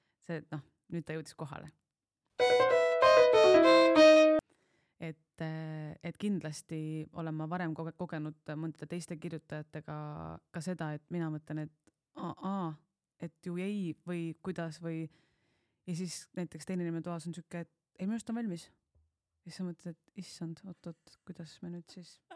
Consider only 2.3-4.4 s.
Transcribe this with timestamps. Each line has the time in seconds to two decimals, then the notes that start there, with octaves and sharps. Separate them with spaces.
2.40 B4 F#5
2.50 B4
2.60 C5
2.70 B4 E5
3.02 C5 D#5
3.17 B4
3.33 A4 D#5
3.44 F#4
3.54 E4
3.64 C5
3.96 D#4 D#5